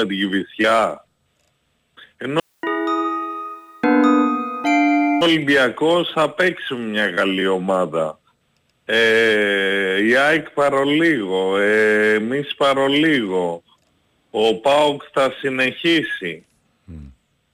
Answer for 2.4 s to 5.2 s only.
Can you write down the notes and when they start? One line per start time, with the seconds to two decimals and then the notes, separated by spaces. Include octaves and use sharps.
2.63 E4 G#4
2.87 D#6
3.83 A#3 B3 D4 B4
4.04 D#6
4.64 D4 F5 C7 D7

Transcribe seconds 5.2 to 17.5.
ο Ολυμπιακός θα παίξει με μια καλή ομάδα. Ε, η ΑΕΚ παρολίγο, ε, εμείς παρολίγο. Ο ΠΑΟΚ θα συνεχίσει.